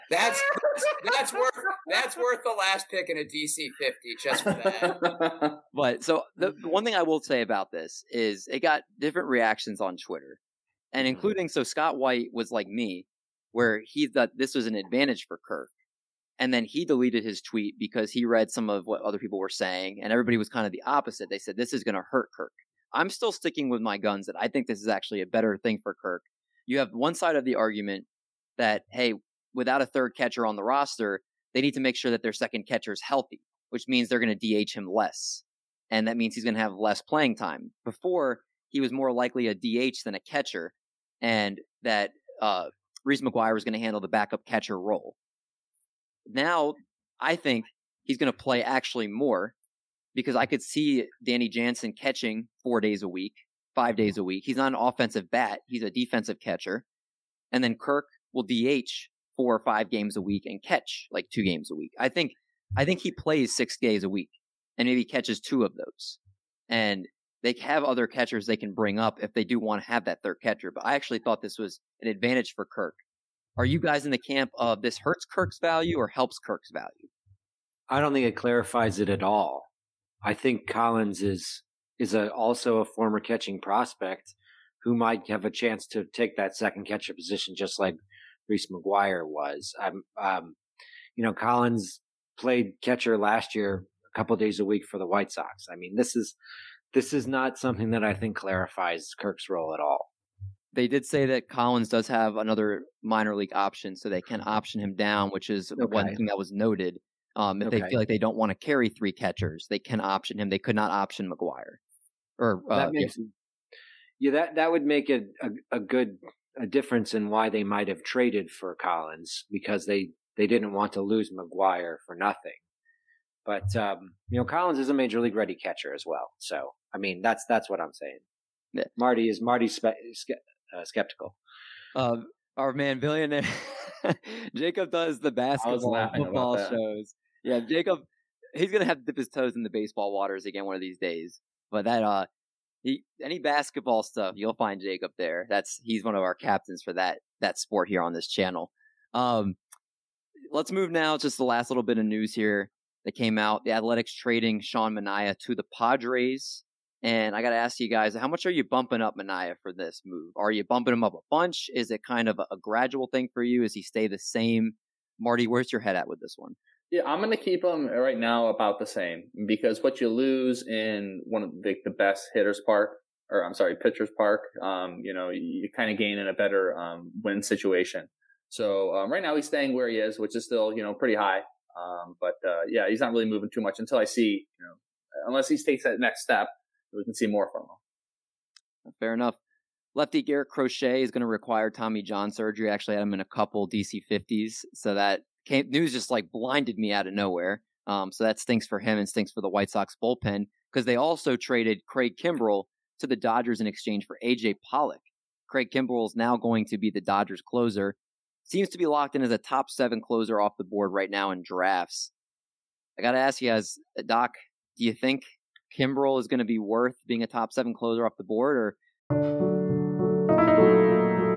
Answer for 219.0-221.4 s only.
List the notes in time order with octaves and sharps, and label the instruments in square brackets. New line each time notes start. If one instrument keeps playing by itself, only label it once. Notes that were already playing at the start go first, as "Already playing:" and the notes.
[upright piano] D3 D4
F#3 A3
D3
F#3 A3
A#2 D#4
E4
D#4
F#3 A3
A#2
F#3 A3